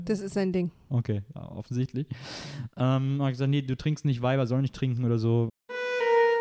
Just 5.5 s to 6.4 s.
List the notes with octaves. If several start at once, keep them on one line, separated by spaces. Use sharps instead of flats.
B4
A#4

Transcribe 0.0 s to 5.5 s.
Das ist sein Ding. Okay, ja, offensichtlich. Ähm, habe ich gesagt, nee, du trinkst nicht, Weiber sollen nicht trinken oder so.